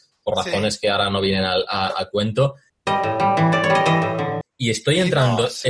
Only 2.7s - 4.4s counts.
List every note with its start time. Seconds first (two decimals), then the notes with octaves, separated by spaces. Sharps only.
2.87 G3 D#5
3.03 A2
3.20 G3
3.37 E3
3.52 A2 D5
3.64 C#5
3.70 G3
3.75 D#5
3.86 E3 D#5
4.02 A2
4.19 D3